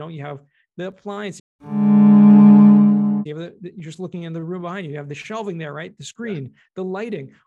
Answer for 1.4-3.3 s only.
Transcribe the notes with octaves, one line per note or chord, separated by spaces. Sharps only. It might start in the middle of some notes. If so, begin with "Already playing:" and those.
D3 G#3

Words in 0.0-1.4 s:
know you have the appliance